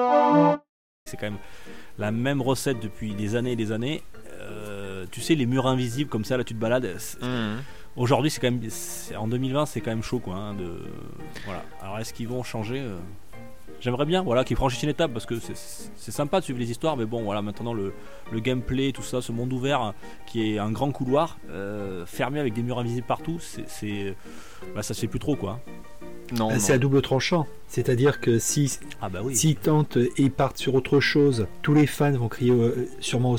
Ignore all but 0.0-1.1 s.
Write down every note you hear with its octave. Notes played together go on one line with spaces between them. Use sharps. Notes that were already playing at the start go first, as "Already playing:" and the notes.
Already playing: B3
D4
E3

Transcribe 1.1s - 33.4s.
C'est quand même la même recette depuis des années et des années. Euh, tu sais, les murs invisibles comme ça, là, tu te balades. Mhm. Aujourd'hui, c'est quand même, en 2020, c'est quand même chaud, quoi. hein, de, voilà. Alors, est-ce qu'ils vont changer euh, J'aimerais bien, voilà, qu'ils franchissent une étape parce que c'est- sympa de suivre les histoires, mais bon, voilà, maintenant le, le gameplay, tout ça, ce monde ouvert euh, qui est un grand couloir euh, fermé avec des murs invisibles partout, c'est, c'est, bah, ça se fait plus trop, quoi. Non, non. c'est à double tranchant. C'est-à-dire que si Ah bah oui. Tentent et ils partent sur autre chose, tous les fans vont crier euh, sûrement au